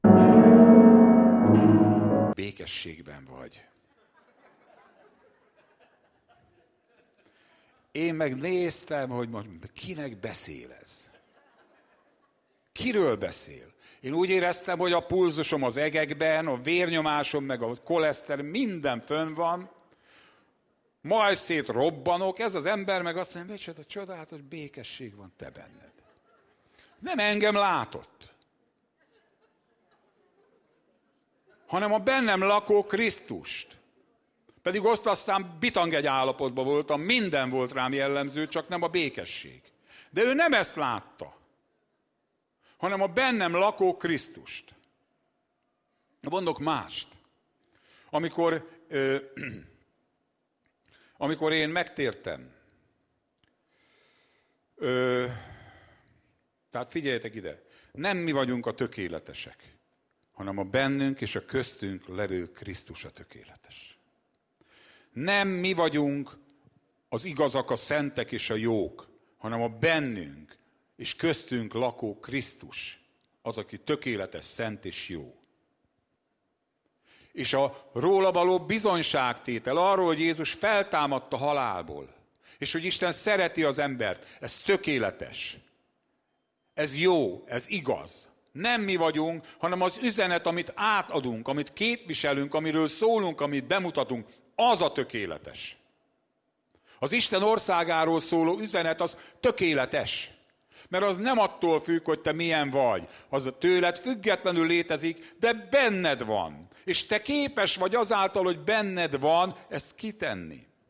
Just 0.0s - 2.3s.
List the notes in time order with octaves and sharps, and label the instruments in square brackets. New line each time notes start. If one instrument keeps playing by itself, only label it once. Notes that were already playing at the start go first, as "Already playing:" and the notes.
[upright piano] A#1 G#2 D#3 F#3 A3
A3
A#3
C4
A1 G#2 E3
C#4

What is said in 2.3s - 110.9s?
békességben vagy. Én meg néztem, hogy most kinek beszél ez. Kiről beszél? Én úgy éreztem, hogy a pulzusom az egekben, a vérnyomásom, meg a koleszter minden fönn van, majd szét robbanok, ez az ember meg azt mondja, micsoda csodálatos békesség van te benned. Nem engem látott, hanem a bennem lakó Krisztust. Pedig azt aztán bitang egy állapotban voltam, minden volt rám jellemző, csak nem a békesség. De ő nem ezt látta, hanem a bennem lakó Krisztust. Mondok mást. Amikor ö, amikor én megtértem, ö, tehát figyeljetek ide, nem mi vagyunk a tökéletesek, hanem a bennünk és a köztünk levő Krisztus a tökéletes. Nem mi vagyunk az igazak, a szentek és a jók, hanem a bennünk és köztünk lakó Krisztus, az, aki tökéletes, szent és jó és a róla való bizonyságtétel arról, hogy Jézus feltámadta halálból, és hogy Isten szereti az embert, ez tökéletes. Ez jó, ez igaz. Nem mi vagyunk, hanem az üzenet, amit átadunk, amit képviselünk, amiről szólunk, amit bemutatunk, az a tökéletes. Az Isten országáról szóló üzenet az tökéletes. Mert az nem attól függ, hogy te milyen vagy. Az a tőled függetlenül létezik, de benned van. És te képes vagy azáltal, hogy benned van, ezt kitenni.